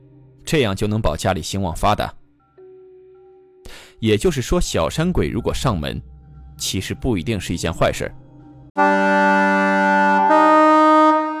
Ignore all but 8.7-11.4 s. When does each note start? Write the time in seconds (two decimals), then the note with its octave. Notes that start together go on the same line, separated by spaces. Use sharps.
8.77 G3 D4
10.29 D#4